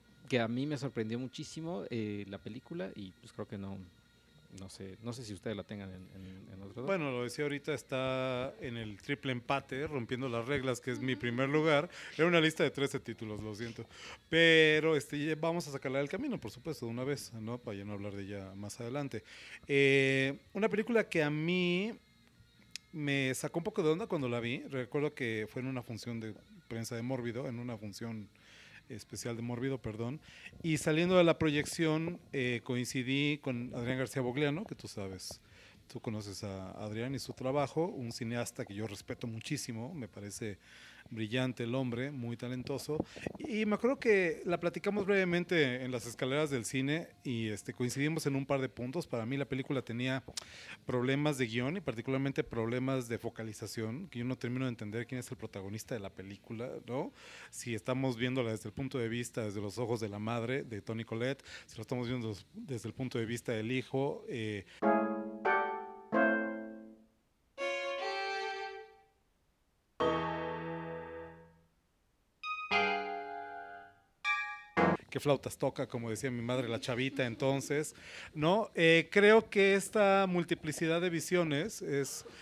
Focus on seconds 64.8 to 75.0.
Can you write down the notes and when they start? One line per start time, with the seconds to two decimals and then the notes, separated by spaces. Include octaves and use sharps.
64.82 G#3 A3 E4 G#4 C#5 F5
65.45 F#4 G4 A4 D5 F#5 G5
66.12 A3 C4 E4 C5 C#5 F5
67.58 F4 C#5
67.98 G4 A4
70.00 E2 E3 A4 D#5 C#6
72.43 D#6
72.71 G2 G#4 F5 G5 F#6
74.25 G#5 D6 A#6
74.77 F2 G#2 E3 F#3 G#3 A#3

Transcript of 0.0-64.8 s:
que a mí me sorprendió muchísimo eh, la película y pues creo que no, no sé, no sé si ustedes la tengan en, en, en otro. Bueno, lo decía ahorita, está en el triple empate, rompiendo las reglas, que es mi primer lugar. Era una lista de 13 títulos, lo siento. Pero este, vamos a sacarla del camino, por supuesto, de una vez, ¿no? Para ya no hablar de ella más adelante. Eh, una película que a mí me sacó un poco de onda cuando la vi. Recuerdo que fue en una función de prensa de Mórbido, en una función especial de Mórbido, perdón. Y saliendo de la proyección eh, coincidí con Adrián García Bogliano, que tú sabes, tú conoces a Adrián y su trabajo, un cineasta que yo respeto muchísimo, me parece brillante el hombre, muy talentoso. Y me acuerdo que la platicamos brevemente en las escaleras del cine y este, coincidimos en un par de puntos. Para mí la película tenía problemas de guion y particularmente problemas de focalización, que yo no termino de entender quién es el protagonista de la película, ¿no? Si estamos viéndola desde el punto de vista, desde los ojos de la madre, de Tony Collette, si lo estamos viendo desde el punto de vista del hijo, eh,